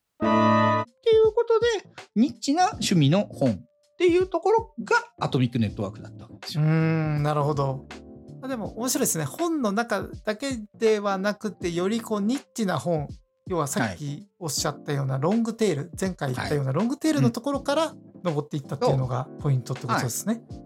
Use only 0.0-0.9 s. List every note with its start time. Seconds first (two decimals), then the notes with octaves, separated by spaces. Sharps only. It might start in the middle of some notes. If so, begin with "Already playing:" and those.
0.22 A2 A3 D4 D#5 B5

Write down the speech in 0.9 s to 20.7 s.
っていうことで、ニッチな趣味の本っていうところがアトミックネットワークだったわけですよ。うん、なるほど。でも面白いですね。本の中だけではなくて、よりこうニッチな本、要はさっきおっしゃったようなロングテール、前回言ったようなロングテールのところから登っていったっていうのがポイントってことですね。